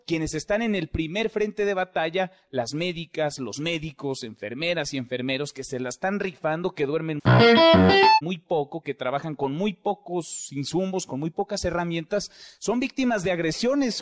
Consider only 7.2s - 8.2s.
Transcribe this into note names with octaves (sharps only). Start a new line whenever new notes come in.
B1
A#3
E4
F#2
G4
A5